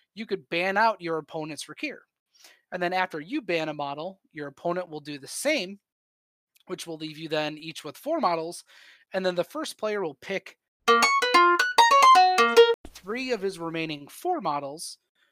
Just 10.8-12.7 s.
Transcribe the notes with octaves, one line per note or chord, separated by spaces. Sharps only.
A#3
C#6
B4
F4
F#6
A#5
C#5
C6
F#4
A#3
A#4